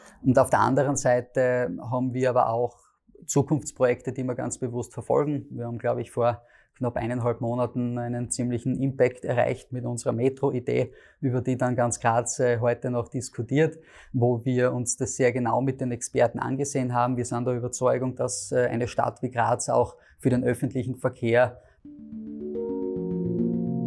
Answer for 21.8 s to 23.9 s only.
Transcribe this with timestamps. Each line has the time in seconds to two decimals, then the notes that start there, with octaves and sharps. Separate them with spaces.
21.85 D4
21.99 A3
22.12 A3
22.27 D4
22.40 F#4
22.55 A#4
22.69 C#4
22.82 F#4
22.96 F3
23.11 F3
23.25 A#2
23.39 A#3
23.53 A#3
23.67 C3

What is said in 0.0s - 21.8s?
Und auf der anderen Seite haben wir aber auch Zukunftsprojekte, die wir ganz bewusst verfolgen. Wir haben, glaube ich, vor knapp eineinhalb Monaten einen ziemlichen Impact erreicht mit unserer Metro-Idee, über die dann ganz Graz äh, heute noch diskutiert, wo wir uns das sehr genau mit den Experten angesehen haben. Wir sind der Überzeugung, dass äh, eine Stadt wie Graz auch für den öffentlichen Verkehr